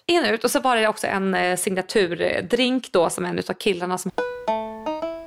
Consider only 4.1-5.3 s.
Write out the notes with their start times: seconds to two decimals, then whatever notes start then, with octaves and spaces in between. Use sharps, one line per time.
4.18 B4
4.48 A3
4.86 D#4
5.02 E4